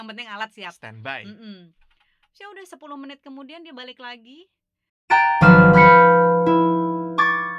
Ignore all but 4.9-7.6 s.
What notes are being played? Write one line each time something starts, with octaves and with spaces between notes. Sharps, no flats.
G5 A#5 F#6 A6 D7 E7
G#1 F3 F#3 B4 F6 E7
B5 F6 G6 B6 C#7
E4
C#6 D6 G#6 A6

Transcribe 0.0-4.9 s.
yang penting alat siap. Standby. Mm-mm. Terus ya udah 10 menit kemudian dia balik lagi.